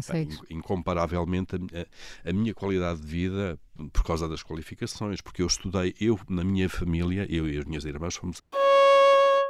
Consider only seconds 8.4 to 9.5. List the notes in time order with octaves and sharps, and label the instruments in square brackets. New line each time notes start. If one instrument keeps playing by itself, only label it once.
[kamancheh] C#5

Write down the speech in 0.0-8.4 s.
Sim, incomparavelmente a, a- minha qualidade de vida, por causa das qualificações, porque eu estudei, eu na minha família, eu e as minhas irmãs fomos